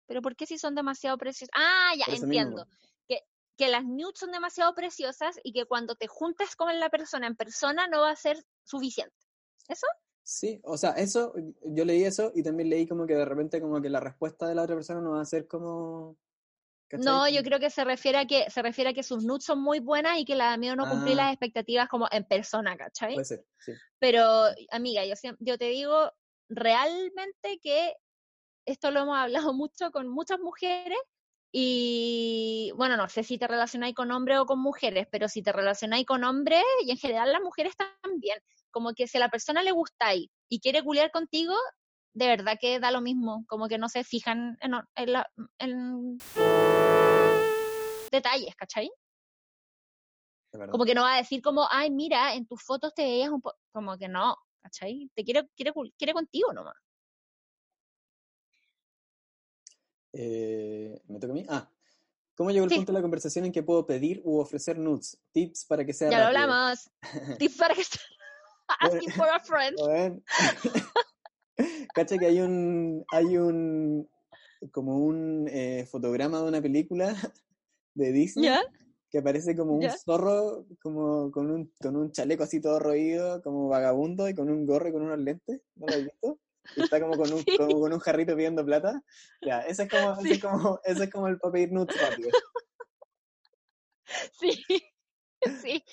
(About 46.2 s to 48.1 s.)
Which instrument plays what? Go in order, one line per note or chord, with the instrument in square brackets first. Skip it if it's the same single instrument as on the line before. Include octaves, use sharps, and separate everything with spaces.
[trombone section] G#1 A2 E3 [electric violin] A4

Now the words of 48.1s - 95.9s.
detalles, ¿cachai? Como que no va a decir como, ay, mira, en tus fotos te veías un poco, como que no, ¿cachai? Te quiere, quiere, quiere contigo nomás. Eh, ¿Me toca a mí? Ah, ¿cómo llegó el Sí. punto de la conversación en que puedo pedir u ofrecer nudes? Tips para que sea Ya lo rápido. hablamos. Tips para que asking for a friend. Cacha que hay un, hay un, como un eh, fotograma de una película de Disney ¿Ya? que aparece como un ¿Ya? zorro, como con un, con un chaleco así todo roído, como vagabundo y con un gorro y con unos lentes, ¿no lo has visto? Y está como con un, Sí. como con un jarrito pidiendo plata. Ya, ese es como, ese Sí. es como, ese es como el pedir nudes rápido. Sí. Sí.